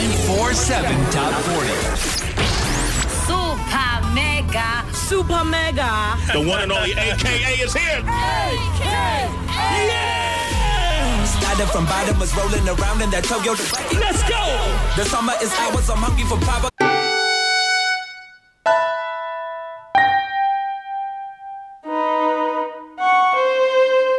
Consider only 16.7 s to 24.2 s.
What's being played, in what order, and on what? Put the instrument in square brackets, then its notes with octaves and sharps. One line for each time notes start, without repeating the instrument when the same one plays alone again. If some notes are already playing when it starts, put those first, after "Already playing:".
[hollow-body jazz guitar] G4 A4 [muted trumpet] F#5
[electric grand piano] E5 A5 B5 F#6
G5 A#6
[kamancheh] D#4 B4
F#5 C#6
C5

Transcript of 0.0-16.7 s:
947 Top 40. Super mega. Super mega. The one and only AKA is here. AKA. Yeah. Started from bottom, was rolling around in that Toyota. Let's go. The summer is ours, I'm hungry for power.